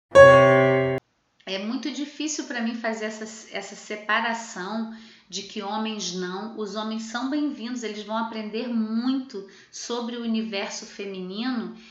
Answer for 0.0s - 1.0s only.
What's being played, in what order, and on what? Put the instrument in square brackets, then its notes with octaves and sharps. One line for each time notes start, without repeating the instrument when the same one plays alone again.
[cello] C3 [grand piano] C#5